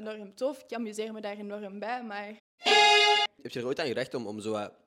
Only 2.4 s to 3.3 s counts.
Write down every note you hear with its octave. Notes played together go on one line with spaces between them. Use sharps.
G#4 F5